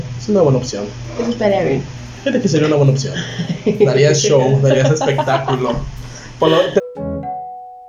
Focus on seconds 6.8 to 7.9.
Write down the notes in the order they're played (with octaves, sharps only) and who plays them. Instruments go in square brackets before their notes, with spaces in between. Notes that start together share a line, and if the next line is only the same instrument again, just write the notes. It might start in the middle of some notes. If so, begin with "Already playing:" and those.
Already playing: [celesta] B4
[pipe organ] E2 C#3 G#3 C#4 [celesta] G#5
[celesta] F#5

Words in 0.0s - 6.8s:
Es una buena opción. Eso estaría bien. Fíjate que sería una buena opción. Darías show, darías espectáculo. Por lo,